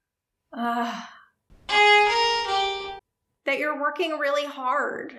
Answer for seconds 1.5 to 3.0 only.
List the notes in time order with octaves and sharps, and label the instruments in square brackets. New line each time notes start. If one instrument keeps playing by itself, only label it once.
[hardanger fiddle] G#4
A#4
G4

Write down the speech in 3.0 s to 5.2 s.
that you're working really hard.